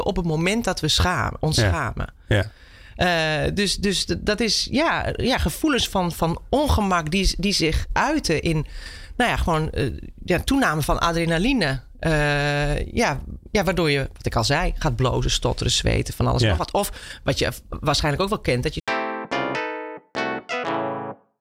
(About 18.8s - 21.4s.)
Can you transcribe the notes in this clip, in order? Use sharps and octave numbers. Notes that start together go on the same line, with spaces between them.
A3 C4 E4 G4
C2 C#3 F4 D5
D#4 A4 B4
C2 A3 F#4
B3 B4 E5 F5
A2 C#3 E3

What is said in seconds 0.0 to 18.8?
op het moment dat we schamen, ons Ja. schamen. Ja. Eh, dus, dus dat is ja, ja, gevoelens van, van ongemak die, die zich uiten in nou ja, gewoon eh, ja, toename van adrenaline. Eh, ja, ja, waardoor je, wat ik al zei, gaat blozen, stotteren, zweten, van alles Ja. nog wat. Of wat je waarschijnlijk ook wel kent, dat je